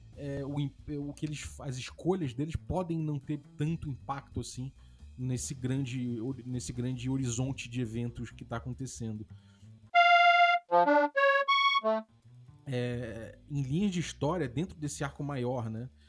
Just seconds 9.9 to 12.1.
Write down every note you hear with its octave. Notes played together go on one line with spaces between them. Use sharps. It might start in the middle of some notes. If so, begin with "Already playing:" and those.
F5
F3
D4
C#5
C#6
A3